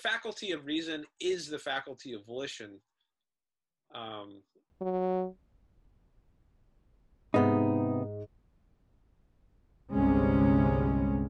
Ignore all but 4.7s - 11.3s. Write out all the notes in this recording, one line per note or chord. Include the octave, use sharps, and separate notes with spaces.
F#3
G#2 C3 B3 D#4
G1 C2 C3 G3 G#3 C#4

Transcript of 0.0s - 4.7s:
faculty of reason is the faculty of volition um,